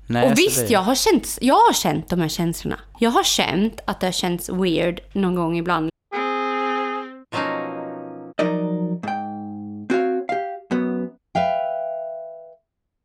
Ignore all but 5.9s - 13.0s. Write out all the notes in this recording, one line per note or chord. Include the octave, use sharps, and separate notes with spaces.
C4 G#4
B2 F3 F#3 A#3 C#4 D#4
F3 F#3 D#4 A#4 D5 D#5
G#2 G5
C4 F#4 C#5 F5
G4 F5
F#2 B3
B4 E5 F5 G5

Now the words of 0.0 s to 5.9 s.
Nej, och alltså visst, det- jag har, känt, jag har känt de här känslorna. Jag har känt att det har känts weird någon gång ibland.